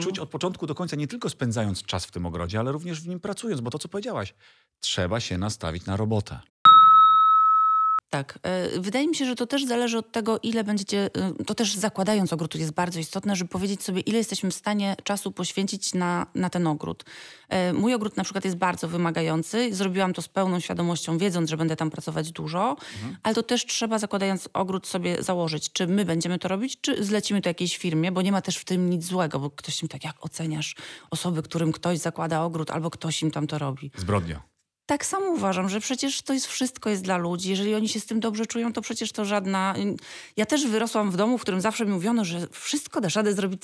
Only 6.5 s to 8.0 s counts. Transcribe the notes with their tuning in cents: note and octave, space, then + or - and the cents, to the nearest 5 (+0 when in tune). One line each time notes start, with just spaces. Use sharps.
E6 -30